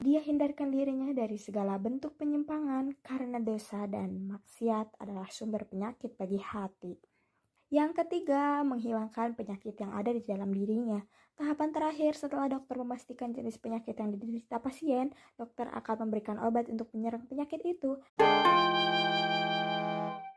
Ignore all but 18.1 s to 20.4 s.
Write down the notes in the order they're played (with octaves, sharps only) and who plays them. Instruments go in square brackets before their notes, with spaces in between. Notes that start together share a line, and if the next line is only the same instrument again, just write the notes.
[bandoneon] D3 G#3 D4 [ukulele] G#4 A4 [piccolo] G5
[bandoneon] E3 G#3 [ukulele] F4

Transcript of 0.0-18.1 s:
Dia hindarkan dirinya dari segala bentuk penyimpangan karena dosa dan maksiat adalah sumber penyakit bagi hati. Yang ketiga, menghilangkan penyakit yang ada di dalam dirinya. Tahapan terakhir setelah dokter memastikan jenis penyakit yang diderita pasien, dokter akan memberikan obat untuk menyerang penyakit itu.